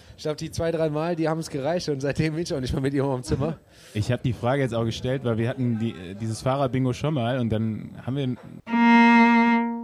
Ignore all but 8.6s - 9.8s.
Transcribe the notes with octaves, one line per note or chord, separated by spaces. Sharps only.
A#3